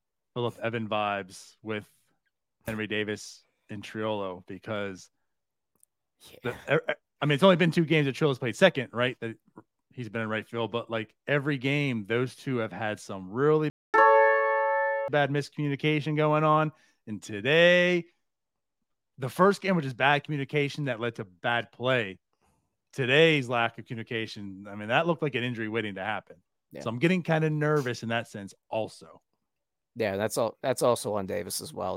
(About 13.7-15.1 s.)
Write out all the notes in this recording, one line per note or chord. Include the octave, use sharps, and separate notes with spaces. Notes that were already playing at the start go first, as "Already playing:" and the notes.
A4 C#5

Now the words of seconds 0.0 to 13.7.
Phillip Evan vibes with Henry Davis and Triolo because yeah. the, I mean it's only been two games that Triolo's played second, right? That he's been in right field, but like every game, those two have had some really